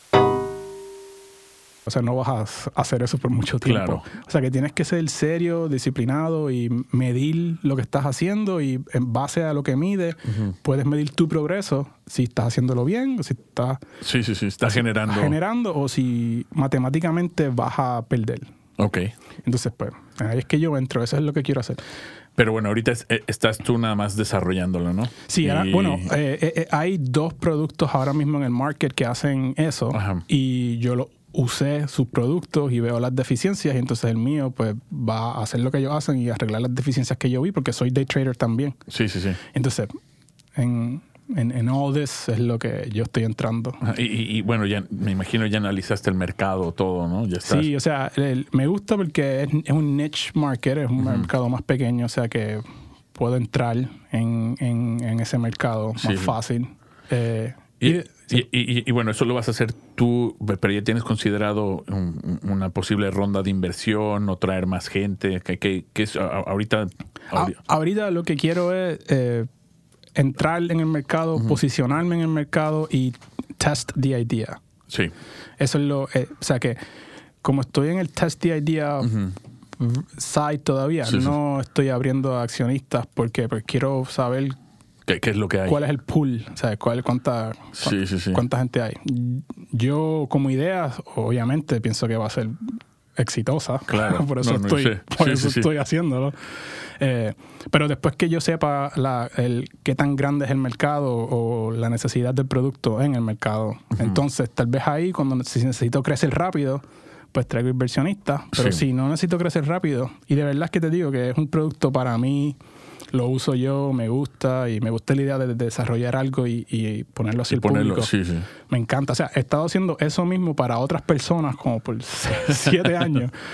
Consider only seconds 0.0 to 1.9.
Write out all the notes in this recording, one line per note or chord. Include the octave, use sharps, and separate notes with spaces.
G#1 C3 B3 D#4 G4 F#5 B5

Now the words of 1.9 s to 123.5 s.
O sea, no vas a hacer eso por mucho tiempo. Claro. O sea, que tienes que ser serio, disciplinado y medir lo que estás haciendo. Y en base a lo que mides, puedes medir tu progreso. Si estás haciéndolo bien, o si estás Sí, sí, sí. Está generando. generando, o si matemáticamente vas a perder. Ok. Entonces, pues, ahí es que yo entro. Eso es lo que quiero hacer. Pero bueno, ahorita es- eh, estás tú nada más desarrollándolo, ¿no? Sí, ahora- Y- bueno, eh, eh, eh, hay dos productos ahora mismo en el market que hacen eso Ajá. y yo lo usé sus productos y veo las deficiencias y entonces el mío pues va a hacer lo que ellos hacen y arreglar las deficiencias que yo vi porque soy day trader también. Sí, sí, sí. Entonces, en, en, en all this es lo que yo estoy entrando. Y, y- y bueno, ya me imagino ya analizaste el mercado, todo, ¿no? Ya estás. Sí, o sea, el- me gusta porque es, es un niche market, es un mercado más pequeño, o sea que puedo entrar en, en- en ese mercado Sí. más fácil. Eh, Y, y- bueno, eso lo vas a hacer tú, pero ya tienes considerado un- una posible ronda de inversión o traer más gente. que que que es a- a- ahorita? A- ahori- ahorita lo que quiero es eh, entrar en el mercado, posicionarme en el mercado y test the idea. sí, Eso es lo. eh, o sea que, como estoy en el test the idea side todavía. Sí, sí. no estoy abriendo a accionistas porque pues, quiero saber ¿Qué, qué es lo que hay? cuál es el pool, o sea, cuál, cuánta, Sí, sí, sí. cuánta gente hay. Yo como idea, obviamente, pienso que va a ser exitosa. Claro. por eso No, no estoy, por Sí, eso sí, sí. estoy haciéndolo. Eh, pero después que yo sepa la, el, qué tan grande es el mercado o la necesidad del producto en el mercado, entonces tal vez ahí, cuando si necesito crecer rápido, pues traigo inversionistas. Pero Sí. si no necesito crecer rápido, y de verdad es que te digo que es un producto para mí, lo uso yo, me gusta y me gusta la idea de, de desarrollar algo y, y ponerlo así Y al ponerlo, público. sí, sí. Me encanta. O sea, he estado haciendo eso mismo para otras personas como por siete años.